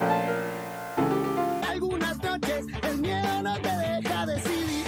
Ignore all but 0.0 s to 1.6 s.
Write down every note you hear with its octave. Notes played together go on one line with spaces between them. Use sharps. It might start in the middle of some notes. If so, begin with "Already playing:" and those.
Already playing: A#1 A#2 F3 A3 C#4 G5
A5
A#4
C#2 C#3 E3 A4
G4
G4
F4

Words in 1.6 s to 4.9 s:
Algunas noches el miedo no te deja decidir.